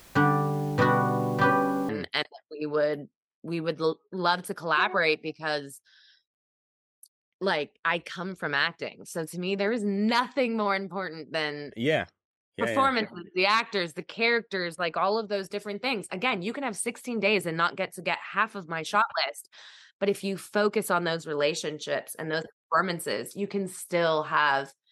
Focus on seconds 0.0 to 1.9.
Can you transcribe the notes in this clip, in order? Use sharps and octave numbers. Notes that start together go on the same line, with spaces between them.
D3 G3 D4
B2 G3 D4 F#4
G3 C#4 G4 B4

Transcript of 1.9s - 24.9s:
and and we would we would l- love to collaborate because like i come from acting so to me there is nothing more important than Yeah. Yeah, yeah. performances, the actors, the characters, like all of those different things. Again, you can have 16 days and not get to get half of my shot list. But if you focus on those relationships and those performances, you can still have